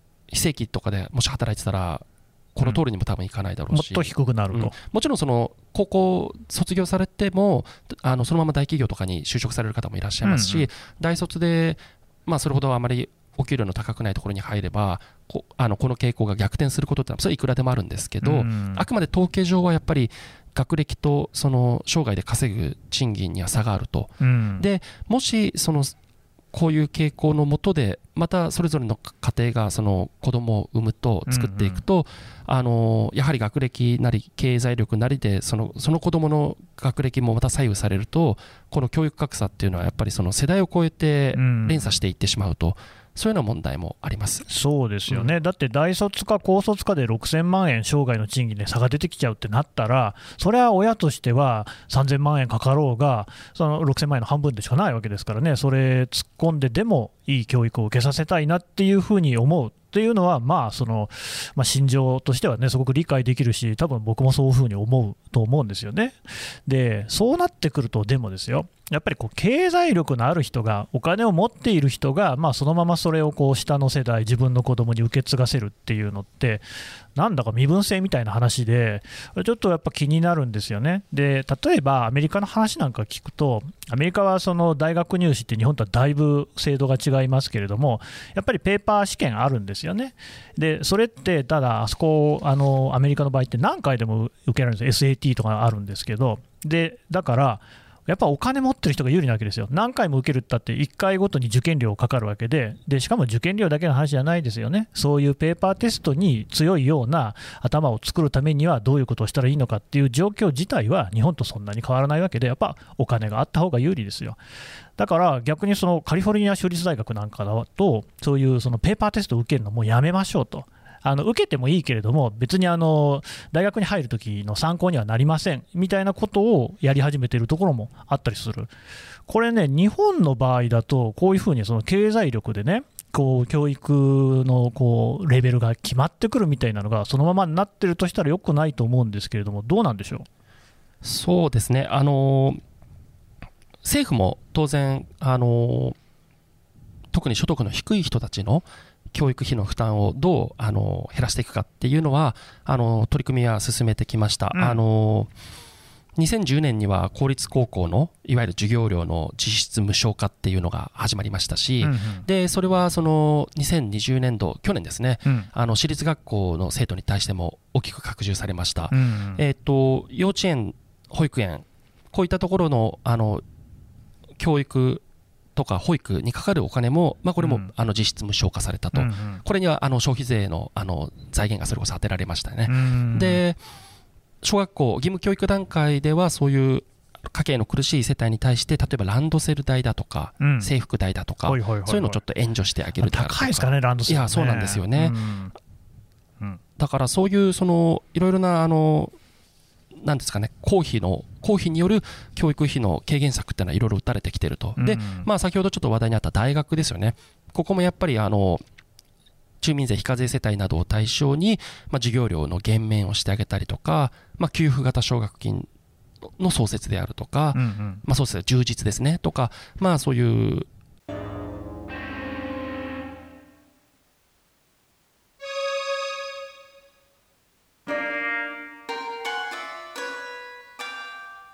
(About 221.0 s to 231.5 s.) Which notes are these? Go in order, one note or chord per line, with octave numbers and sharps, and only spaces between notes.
A#1 E2 G#2 D4 D5 E5
C4 C#4
C#5 D#6
A#3 D4 D#4 D5
A#4 G5 C6
F#5 G#5 C6 C#6
F4 D5 E5
B4 C#5
F5 G5 D6